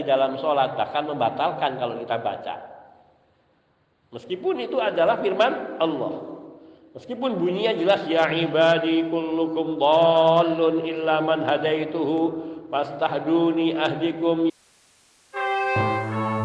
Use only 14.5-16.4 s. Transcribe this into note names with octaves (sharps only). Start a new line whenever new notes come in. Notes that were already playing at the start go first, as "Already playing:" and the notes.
G4 C5
A2
A4 C#5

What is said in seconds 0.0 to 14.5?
dalam sholat bahkan membatalkan kalau kita baca meskipun itu adalah firman Allah meskipun bunyinya jelas ya ibadi kullukum dhallun illa man hadaituhu fastahduni ahdikum